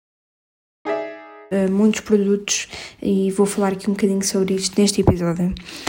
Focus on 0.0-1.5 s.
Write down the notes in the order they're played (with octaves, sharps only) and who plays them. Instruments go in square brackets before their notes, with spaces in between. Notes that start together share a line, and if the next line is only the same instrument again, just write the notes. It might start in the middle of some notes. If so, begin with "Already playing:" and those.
[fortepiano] D#4 G#4 D5 E5